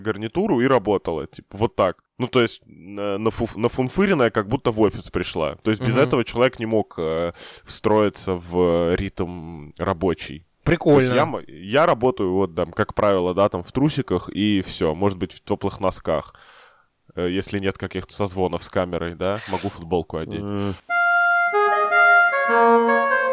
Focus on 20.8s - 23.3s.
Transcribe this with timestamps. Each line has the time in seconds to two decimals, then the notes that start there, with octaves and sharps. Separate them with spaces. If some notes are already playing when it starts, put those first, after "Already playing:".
20.90 F5
21.53 G#4
21.72 D#5
21.91 F5
22.33 C#5
22.49 A#3
22.88 C#5
23.10 C5